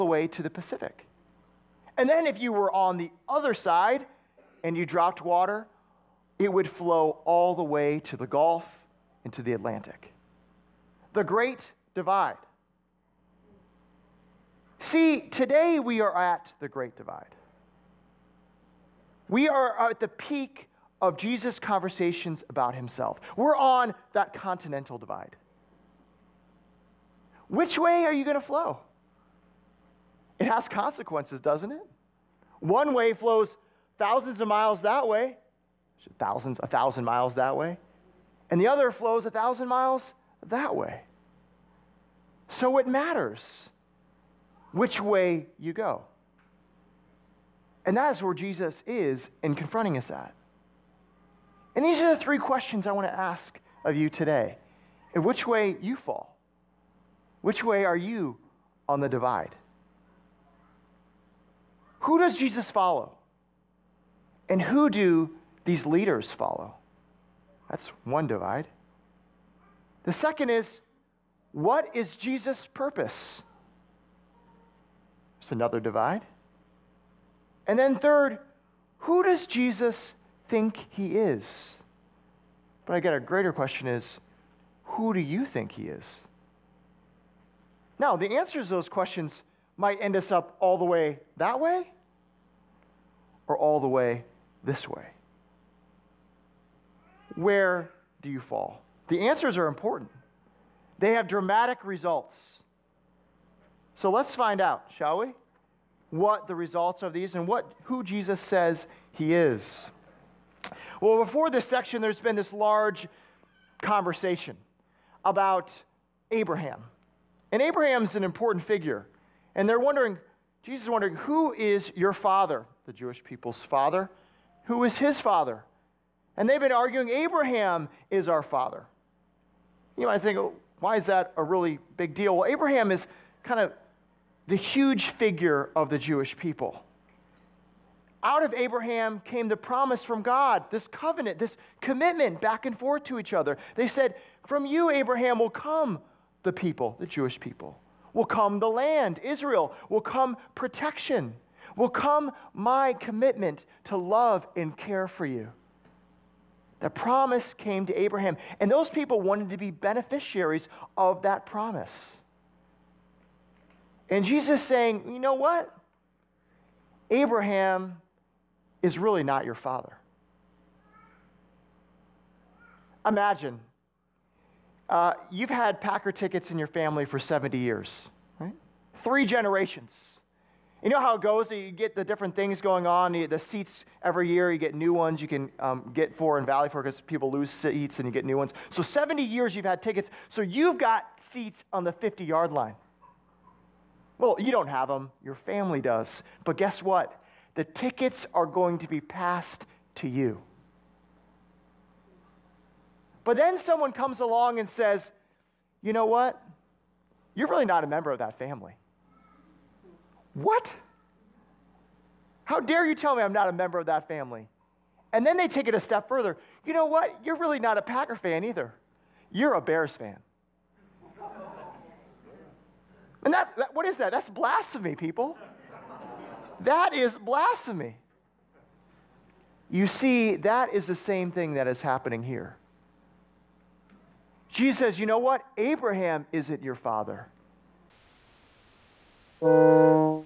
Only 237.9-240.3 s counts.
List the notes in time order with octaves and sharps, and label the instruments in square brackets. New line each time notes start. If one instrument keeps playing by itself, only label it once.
[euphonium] D#3 [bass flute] B4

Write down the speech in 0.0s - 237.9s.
way to the Pacific. And then if you were on the other side and you dropped water, it would flow all the way to the Gulf and to the Atlantic. The Great Divide. See, today we are at the Great Divide. We are at the peak of Jesus' conversations about himself. We're on that continental divide. Which way are you going to flow? It has consequences, doesn't it? One way flows thousands of miles that way, thousands, a thousand miles that way, and the other flows a thousand miles that way. So it matters which way you go. And that is where Jesus is in confronting us at. And these are the three questions I want to ask of you today. And which way you fall? Which way are you on the divide? Who does Jesus follow? And who do these leaders follow? That's one divide. The second is what is Jesus' purpose? It's another divide. And then, third, who does Jesus think he is? But I get a greater question is who do you think he is? Now, the answers to those questions might end us up all the way that way or all the way this way. Where do you fall? The answers are important. They have dramatic results. So let's find out, shall we? What the results of these and what who Jesus says he is. Well, before this section, there's been this large conversation about Abraham. And Abraham's an important figure. And they're wondering, Jesus is wondering, who is your father, the Jewish people's father? Who is his father? And they've been arguing, Abraham is our father. You might think, why is that a really big deal? Well, Abraham is kind of the huge figure of the Jewish people out of Abraham came the promise from God, this covenant, this commitment back and forth to each other. They said, From you, Abraham, will come the people, the Jewish people. will come the land, Israel, will come protection, will come my commitment to love and care for you. The promise came to Abraham, and those people wanted to be beneficiaries of that promise. And Jesus saying, you know what? Abraham is really not your father. Imagine uh, you've had Packer tickets in your family for 70 years, right? Three generations. You know how it goes? You get the different things going on. The seats every year, you get new ones you can um, get for and Valley for because people lose seats and you get new ones. So 70 years you've had tickets. So you've got seats on the 50 yard line. Well, you don't have them, your family does. But guess what? The tickets are going to be passed to you. But then someone comes along and says, you know what? You're really not a member of that family. What? How dare you tell me I'm not a member of that family? And then they take it a step further. You know what? You're really not a Packer fan either. You're a Bears fan. And that, that what is that? That's blasphemy, people. That is blasphemy. You see, that is the same thing that is happening here. Jesus says, You know what? Abraham isn't your father,